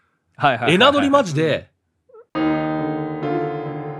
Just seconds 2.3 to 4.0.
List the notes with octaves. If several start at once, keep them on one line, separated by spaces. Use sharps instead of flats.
D#2 D#4
D3
D3 F4
D3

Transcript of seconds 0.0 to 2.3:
いはいはいはい。エナドリマジで、